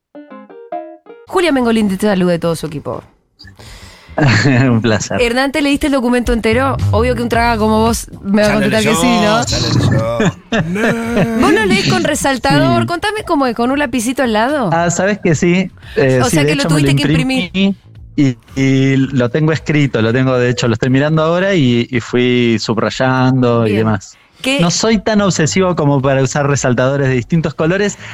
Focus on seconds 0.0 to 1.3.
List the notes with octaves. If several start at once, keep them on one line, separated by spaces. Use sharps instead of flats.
D4
G#3 C4
G4 A#4
E4 D#5 F5
G#4 A#4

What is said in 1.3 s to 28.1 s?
Julia Mengolín te saluda de todo su equipo. Un placer. Hernán, ¿te leíste el documento entero? Obvio que un traga como vos me va a contestar que sí, ¿no? ya lo leyó. ¿Vos lo leís con resaltador? Contame cómo es, con un lapicito al lado. Ah, ¿sabes que sí? Eh, O sí, sea que lo tuviste que imprimí Y, y lo tengo escrito, lo tengo, de hecho, lo estoy mirando ahora y, y fui subrayando y demás. ¿Qué? No soy tan obsesivo como para usar resaltadores de distintos colores,